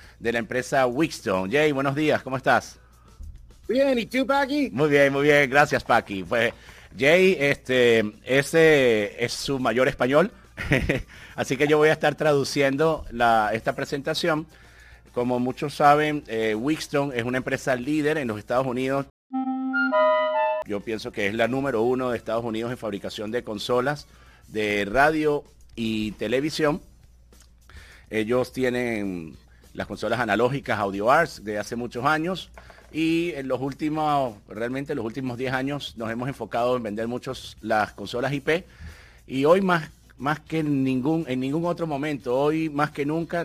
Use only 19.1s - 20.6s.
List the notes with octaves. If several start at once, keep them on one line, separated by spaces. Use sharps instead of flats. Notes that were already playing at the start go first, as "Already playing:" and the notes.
C4
C4
F6
D#5 B5
A5